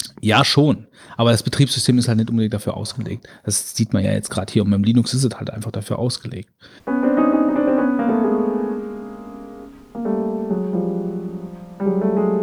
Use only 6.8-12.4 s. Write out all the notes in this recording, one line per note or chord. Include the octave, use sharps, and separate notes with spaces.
B3 C#4
C4 D4
C#4 D#4
C#4 D#4
D#4
C4 D4
C4
B3 C#4
A#3
A3 B3
G#3 A#3
A#3
G3 A3
F#3 G#3
F3 G3
G3
F#3 G#3
G3 A3
F#3 G#3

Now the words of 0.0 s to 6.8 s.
ja, schon. Aber das Betriebssystem ist halt nicht unbedingt dafür ausgelegt. Das sieht man ja jetzt gerade hier. Und beim Linux ist es halt einfach dafür ausgelegt.